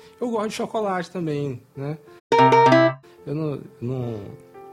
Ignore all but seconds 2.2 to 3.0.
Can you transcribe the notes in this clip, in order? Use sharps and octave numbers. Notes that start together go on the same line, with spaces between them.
A#4
C3
A#4
C3
E4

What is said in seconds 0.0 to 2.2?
Eu gosto de chocolate também, né?